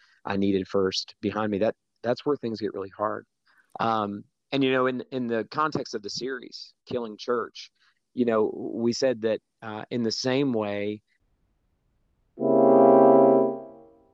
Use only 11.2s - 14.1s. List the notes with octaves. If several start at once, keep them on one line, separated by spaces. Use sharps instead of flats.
C#3 A#3 C4 E4 G4